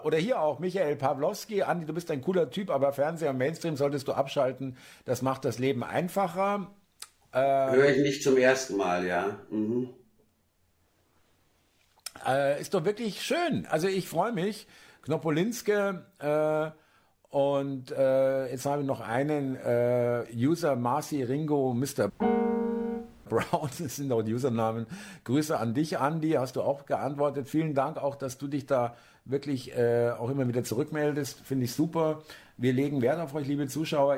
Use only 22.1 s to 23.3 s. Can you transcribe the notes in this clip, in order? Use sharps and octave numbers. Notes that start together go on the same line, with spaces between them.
G#3 A#3 F#5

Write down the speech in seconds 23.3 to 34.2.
Brown, das sind auch die Usernamen. Grüße an dich, Andy, hast du auch geantwortet. Vielen Dank auch, dass du dich da wirklich äh, auch immer wieder zurückmeldest. Finde ich super. Wir legen Wert auf euch, liebe Zuschauer.